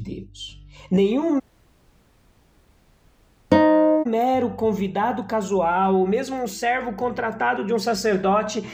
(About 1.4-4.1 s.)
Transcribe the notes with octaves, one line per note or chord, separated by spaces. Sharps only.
D#4 C5 D#5